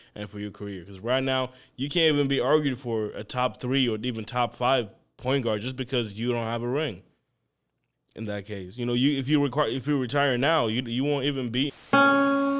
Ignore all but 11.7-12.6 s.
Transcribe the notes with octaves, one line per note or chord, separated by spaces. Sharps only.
C#4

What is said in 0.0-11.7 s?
and for your career. Because right now, you can't even be argued for a top three or even top five point guard just because you don't have a ring in that case. You know, you if you require if you retire now, you you won't even be